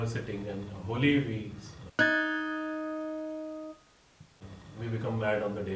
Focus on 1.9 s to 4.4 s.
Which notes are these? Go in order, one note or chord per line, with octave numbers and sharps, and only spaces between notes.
D#4 F#6 G#6 A6